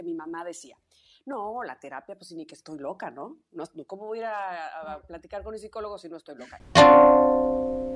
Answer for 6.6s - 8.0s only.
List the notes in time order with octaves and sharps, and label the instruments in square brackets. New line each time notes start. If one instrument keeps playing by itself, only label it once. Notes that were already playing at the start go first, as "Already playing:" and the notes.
[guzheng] C4 D4 F4 F#4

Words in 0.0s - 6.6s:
mi mamá decía, no, la terapia, pues ni que estoy loca, ¿no? no ¿Cómo voy a ir a platicar con un psicólogo si no estoy loca?